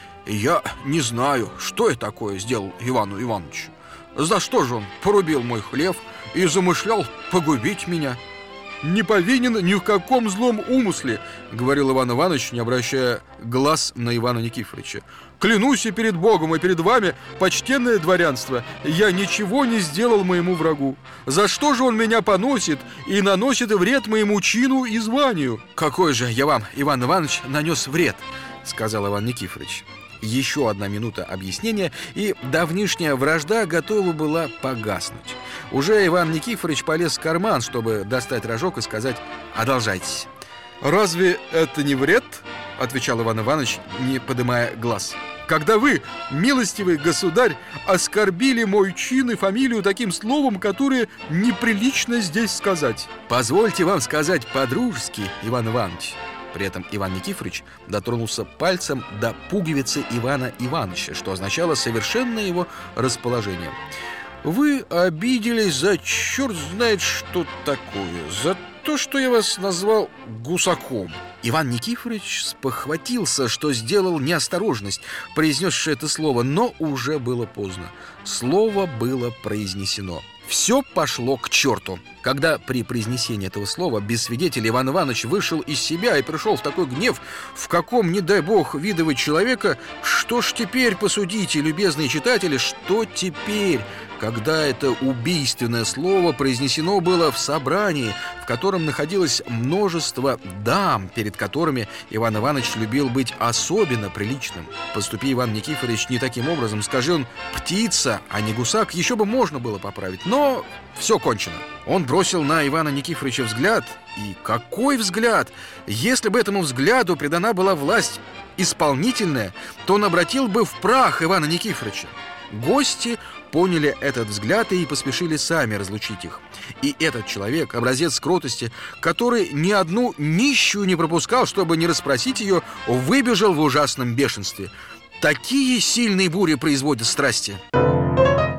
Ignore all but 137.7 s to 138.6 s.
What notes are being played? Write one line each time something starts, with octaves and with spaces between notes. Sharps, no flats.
F1 F2 D3 F3 B4
C5
C#5
D#5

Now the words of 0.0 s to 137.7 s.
Я не знаю, что я такое сделал Ивану Ивановичу. За что же он порубил мой хлев и замышлял погубить меня? Не повинен ни в каком злом умысле, говорил Иван Иванович, не обращая глаз на Ивана Никифоровича. Клянусь и перед Богом, и перед вами, почтенное дворянство, я ничего не сделал моему врагу. За что же он меня поносит и наносит вред моему чину и званию? Какой же я вам, Иван Иванович, нанес вред, сказал Иван Никифорович. Еще одна минута объяснения, и давнишняя вражда готова была погаснуть. Уже Иван Никифорович полез в карман, чтобы достать рожок и сказать «Одолжайтесь». «Разве это не вред?»— отвечал Иван Иванович, не поднимая глаз. «Когда вы, милостивый государь, оскорбили мой чин и фамилию таким словом, которое неприлично здесь сказать». «Позвольте вам сказать по-дружески, Иван Иванович», при этом Иван Никифорович дотронулся пальцем до пуговицы Ивана Ивановича, что означало совершенное его расположение. «Вы обиделись за черт знает что такое, за то, что я вас назвал гусаком». Иван Никифорович спохватился, что сделал неосторожность, произнесший это слово, но уже было поздно. Слово было произнесено. Все пошло к черту. Когда при произнесении этого слова без свидетеля Иван Иванович вышел из себя и пришел в такой гнев, в каком, не дай бог, видывать человека, что ж теперь посудите, любезные читатели, что теперь, когда это убийственное слово произнесено было в собрании, в котором находилось множество дам, перед которыми Иван Иванович любил быть особенно приличным. Поступи Иван Никифорович не таким образом, скажи он «птица», а не «гусак», еще бы можно было поправить, но все кончено. Он бросил на Ивана Никифоровича взгляд, и какой взгляд! Если бы этому взгляду придана была власть исполнительная, то он обратил бы в прах Ивана Никифоровича. Гости поняли этот взгляд и поспешили сами разлучить их. И этот человек, образец кротости, который ни одну нищую не пропускал, чтобы не расспросить ее, выбежал в ужасном бешенстве. Такие сильные бури производят страсти.